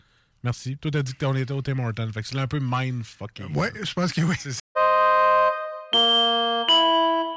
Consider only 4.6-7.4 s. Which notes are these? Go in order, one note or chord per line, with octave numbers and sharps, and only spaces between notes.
C5 D#5
A#3 G7
E4 F#7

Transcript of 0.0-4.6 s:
Merci. Toi, t'as dit que on était au Tim Hortons. Fait que c'est un peu mind-fucking. Ouais, je pense que oui.